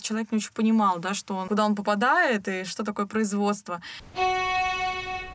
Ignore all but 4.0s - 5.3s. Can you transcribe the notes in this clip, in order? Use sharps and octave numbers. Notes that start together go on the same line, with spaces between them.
F#4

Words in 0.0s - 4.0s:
человек не очень понимал, да, что он, куда он попадает и что такое производство.